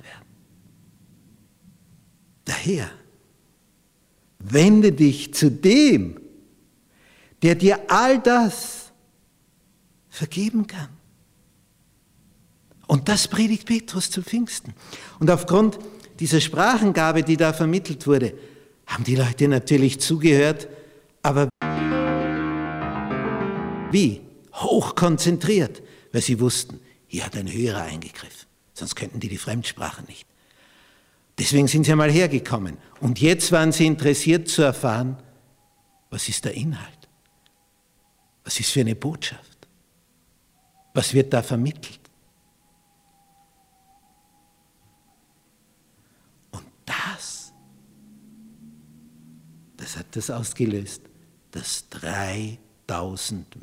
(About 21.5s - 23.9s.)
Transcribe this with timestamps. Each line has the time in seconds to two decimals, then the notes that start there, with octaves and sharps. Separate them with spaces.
21.62 D#2
21.77 D#3
21.91 C4
22.07 D#2
22.21 D#3
22.36 D#3
22.50 D#3
22.66 D#3
22.81 C#2
22.95 C#2
23.10 C3
23.25 A3
23.40 G3
23.56 E2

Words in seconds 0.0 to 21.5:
werden. Daher, wende dich zu dem, der dir all das vergeben kann. Und das predigt Petrus zu Pfingsten. Und aufgrund dieser Sprachengabe, die da vermittelt wurde, haben die Leute natürlich zugehört, aber